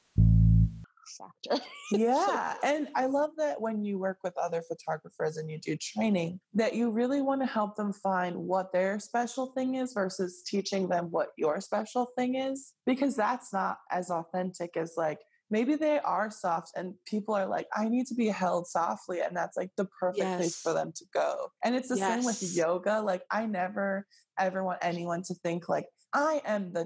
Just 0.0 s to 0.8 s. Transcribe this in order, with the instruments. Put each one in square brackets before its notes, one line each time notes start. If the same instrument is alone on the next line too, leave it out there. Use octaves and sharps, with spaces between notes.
[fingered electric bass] A1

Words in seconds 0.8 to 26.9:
factor. yeah. And I love that when you work with other photographers and you do training, that you really want to help them find what their special thing is versus teaching them what your special thing is, because that's not as authentic as like, maybe they are soft and people are like i need to be held softly and that's like the perfect yes. place for them to go and it's the yes. same with yoga like i never ever want anyone to think like i am the